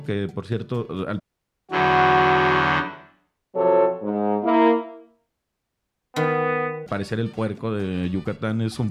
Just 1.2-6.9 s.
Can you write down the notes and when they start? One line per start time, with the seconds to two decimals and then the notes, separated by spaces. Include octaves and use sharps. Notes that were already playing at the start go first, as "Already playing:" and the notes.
1.71 E2 D3 F#3 F#4
3.54 C3 F3 F#3 A4 C#5
4.02 G#2
4.43 A#3 E4
6.16 D#3 B3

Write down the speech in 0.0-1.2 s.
que por cierto, al